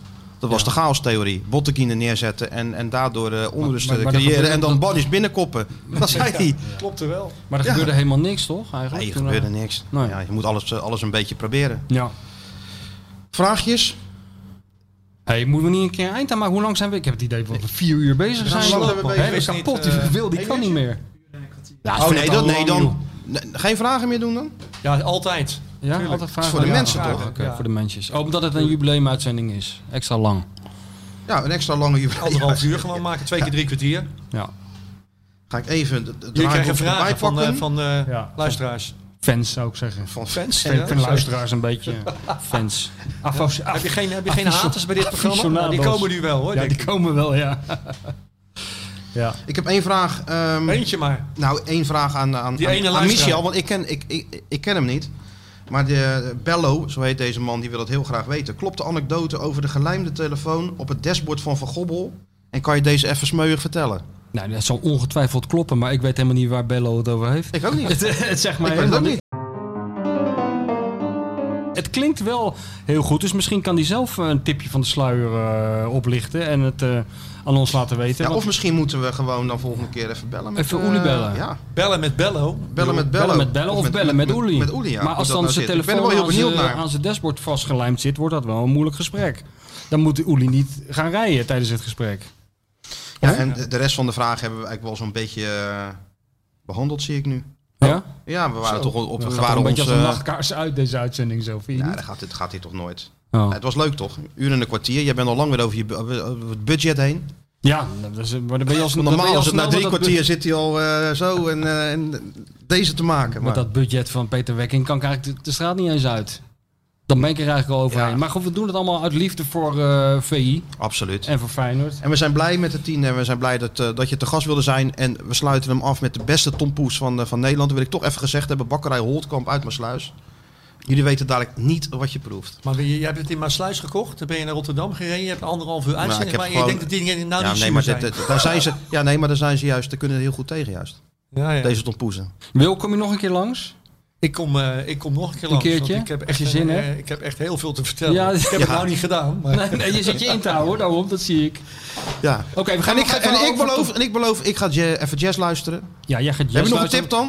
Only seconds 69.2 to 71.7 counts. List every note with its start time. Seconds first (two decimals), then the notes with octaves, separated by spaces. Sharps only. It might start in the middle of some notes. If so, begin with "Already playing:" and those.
69.32 C3
69.54 G#3
69.75 G#2
69.96 G3
70.05 D4
70.15 G#2 C#4
70.26 C4
70.37 E3 B3
70.58 G#2
70.68 A#3
70.80 G3
71.00 G#2 D4
71.21 G#3
71.38 G#2 C#4
71.50 D4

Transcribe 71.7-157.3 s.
Het klinkt wel heel goed, dus misschien kan hij zelf een tipje van de sluier eh, oplichten en het eh, aan ons laten weten. Ja, Want- of misschien moeten we gewoon dan volgende keer even bellen. Met, Even eh, Oeli bellen. Ja, Bellen met Bello. bellen met Bello. bellen met bellen of, bellen met, Oeli. Met, Oeli, ja. maar als dan nou zijn telefoon aan benieuwd zijn- naar. aan zijn dashboard vastgelijmd zit, wordt dat wel een moeilijk gesprek. Dan moet Oeli niet gaan rijden tijdens het gesprek. Ja, en de, rest van de vragen hebben we eigenlijk wel zo'n beetje eh, behandeld, zie ik nu. Ja? Ja, we waren Zo. toch wel op. We waren een beetje ons, als een eh, nachtkaars uit deze uitzending zo, vind je Ja, dat gaat, dit gaat hier toch nooit. Oh. Het was leuk toch? Een uur en een kwartier. Jij bent al lang weer over, je, over het budget heen. Ja, is, maar dan ben je als dan ben je normaal al is het na drie met kwartier zit hij al eh, zo en, eh, en deze te maken. Met Maar, dat budget van Peter Wekking kan ik eigenlijk de, de straat niet eens uit. Dan ben ik er eigenlijk al overheen. Ja. Maar goed, we doen het allemaal uit liefde voor eh, VI absoluut. en voor Feyenoord. En we zijn blij met het team en we zijn blij dat, eh, dat je te gast wilde zijn. En we sluiten hem af met de beste tompoes van, eh, van Nederland. Dat wil ik toch even gezegd hebben. Bakkerij Holtkamp uit Maasluis. Jullie weten dadelijk niet wat je proeft. Maar je, jij hebt het in Maasluis gekocht. Dan ben je naar Rotterdam gereden. Je hebt anderhalf uur uitzending. heb maar je denkt dat die dingen nou ja, niet nee, maar zijn. dit- dit- daar zijn ze, ja, nee, maar daar zijn ze juist. Daar kunnen ze heel goed tegen juist. ja, ja. Deze tompoezen. Wil, kom je nog een keer langs? Ik, kom, eh, ik kom nog een keer Een langs. want keertje? Ik heb echt, je zin eh, hebt. ik heb echt heel veel te vertellen. Ja, ik heb ja. het nou niet gedaan. Maar Nee, nee, je zit je in te houden, daarom, dat zie ik. Ja. Oké, we gaan En ik, ga- en ik beloof, en ik beloof, ik ga ja- even jazz luisteren. Ja, jij gaat Heb je nog een tip dan?